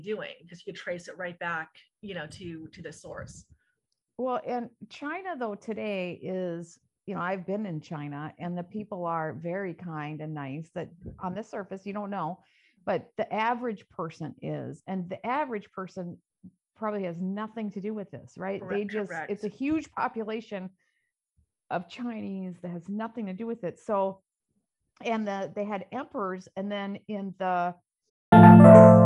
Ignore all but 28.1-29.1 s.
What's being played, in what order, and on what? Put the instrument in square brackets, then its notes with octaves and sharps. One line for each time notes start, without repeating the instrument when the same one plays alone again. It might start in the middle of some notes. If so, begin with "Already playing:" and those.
[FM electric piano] A2 F3 A3 F5 A5
F5 A5
D5
C5 E5
A4 C5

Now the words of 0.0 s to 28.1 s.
doing because you could trace it right back, you know, to to the source. Well, and China though today is you know, I've been in China and the people are very kind and nice that on the surface you don't know, but the average person is, and the average person probably has nothing to do with this, right? Correct, they just, correct. it's a huge population of Chinese that has nothing to do with it. So, and the, they had emperors and then in the,